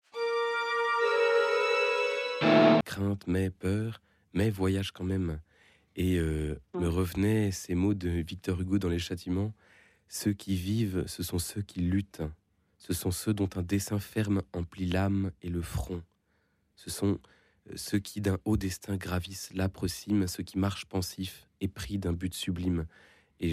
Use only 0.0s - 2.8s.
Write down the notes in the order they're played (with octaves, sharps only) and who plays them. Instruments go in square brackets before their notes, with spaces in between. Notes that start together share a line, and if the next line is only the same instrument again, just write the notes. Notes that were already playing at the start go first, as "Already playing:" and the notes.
[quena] A#4 [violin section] D6
[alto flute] G#4 [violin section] B4 C#5 E6
[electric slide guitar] A#2 D#3 A3 [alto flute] E5